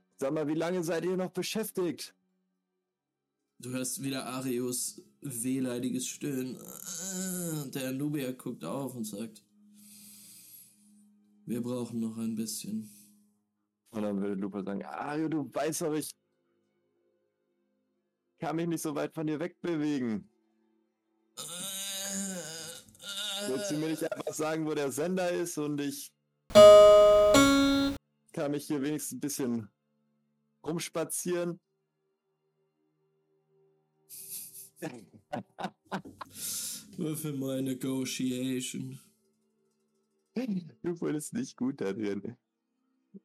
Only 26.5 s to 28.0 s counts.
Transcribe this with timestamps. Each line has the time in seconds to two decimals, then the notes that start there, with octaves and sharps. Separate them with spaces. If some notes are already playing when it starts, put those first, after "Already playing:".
26.55 G#3
27.34 C#4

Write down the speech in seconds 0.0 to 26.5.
sag mal, wie lange seid ihr noch beschäftigt? Du hörst wieder Arius wehleidiges Stöhnen. Äh, Und der Nubier guckt auf und sagt, wir brauchen noch ein bisschen. Und dann würde Lupo sagen: Ario, du weißt doch, ich kann mich nicht so weit von dir wegbewegen. Willst du mir nicht einfach sagen, wo der Sender ist und ich